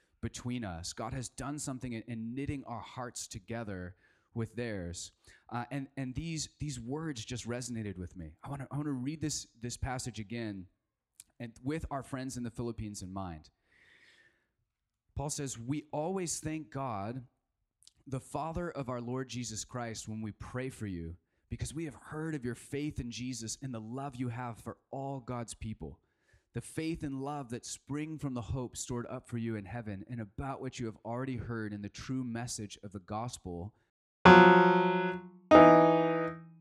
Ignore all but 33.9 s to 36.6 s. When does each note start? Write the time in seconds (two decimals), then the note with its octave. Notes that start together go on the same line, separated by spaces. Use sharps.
34.25 F3 F#3
35.51 E3 D#4